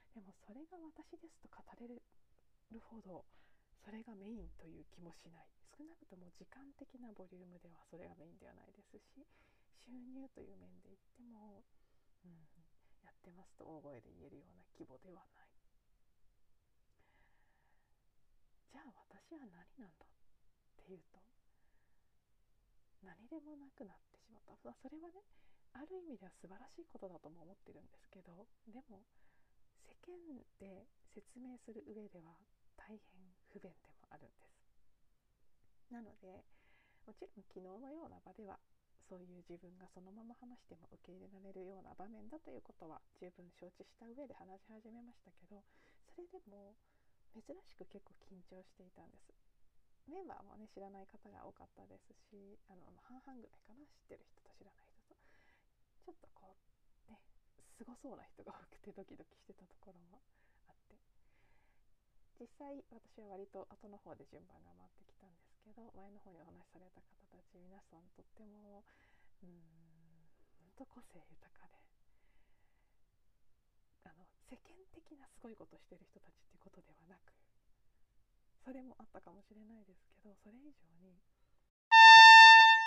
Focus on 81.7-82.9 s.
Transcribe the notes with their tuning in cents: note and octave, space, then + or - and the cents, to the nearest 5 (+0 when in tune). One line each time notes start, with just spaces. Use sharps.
A5 +35